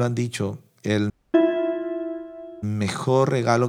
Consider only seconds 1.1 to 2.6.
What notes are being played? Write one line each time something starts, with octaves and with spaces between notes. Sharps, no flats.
E4 F4 E5